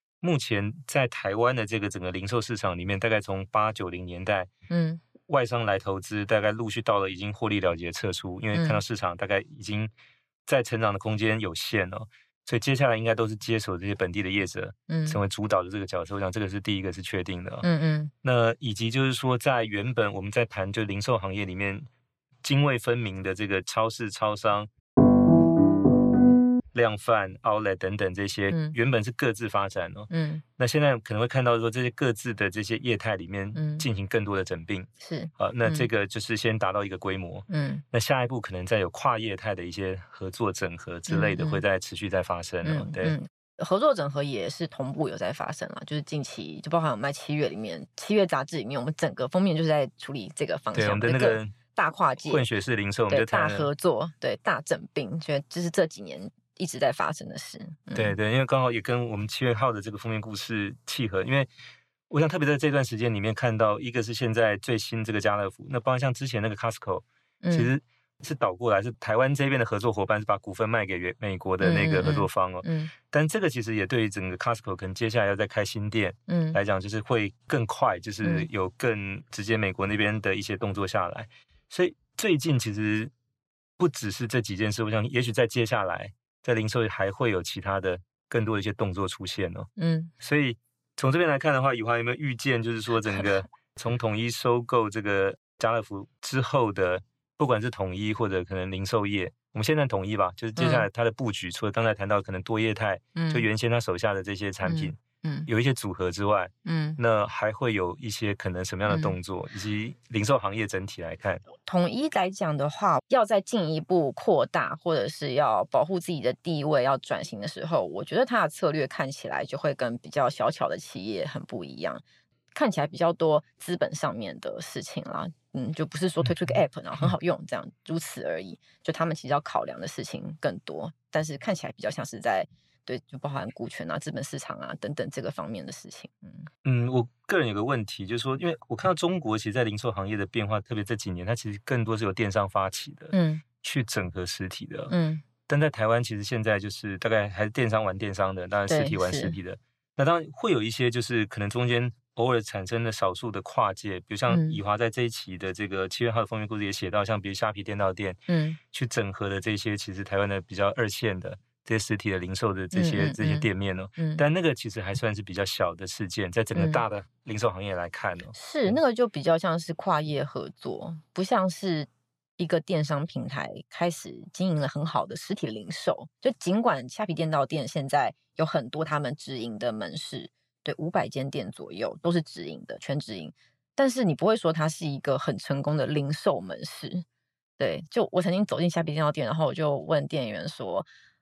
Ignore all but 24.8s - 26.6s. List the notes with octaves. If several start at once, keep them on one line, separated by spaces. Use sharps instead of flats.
G1
E3
G2
G1
B3